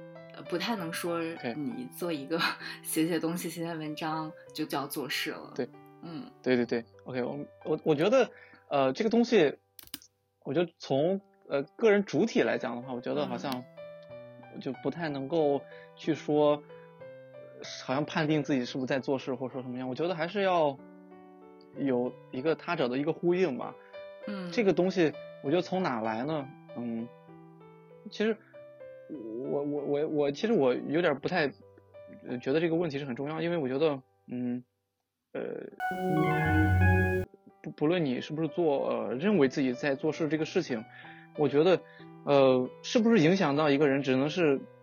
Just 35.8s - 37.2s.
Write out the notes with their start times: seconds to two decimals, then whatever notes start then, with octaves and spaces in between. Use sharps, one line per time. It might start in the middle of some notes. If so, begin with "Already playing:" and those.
Already playing: F#5
35.91 F#3
36.09 D#3
36.17 C#6
36.24 C6
36.27 D#3 A5
36.38 G#5
36.45 F#2 F#5
36.63 F#2
36.81 F#3 G#5
36.99 F#3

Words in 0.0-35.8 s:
呃不太能说你做一个写写东西、写写文章就叫做事了。对，嗯对对对，OK，我我我觉得，呃，这个东西，我觉得从呃个人主体来讲的话，我觉得好嗯像就不太能够去说，呃好像判定自己是不是在做事或者说什么样。我觉得还是要有一个他者的一个呼应吧。嗯，这个东西，我觉得从哪来呢？嗯，其实我我我我其实我有点不太呃觉得这个问题是很重要，因为我觉得嗯呃